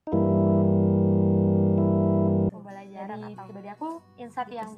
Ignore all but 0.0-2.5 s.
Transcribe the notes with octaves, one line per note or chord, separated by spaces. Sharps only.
D#4
G2 E3 G3 A#3 E4
E4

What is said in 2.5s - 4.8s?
pembelajaran Dari atau pribadi aku insight gitu yang sih.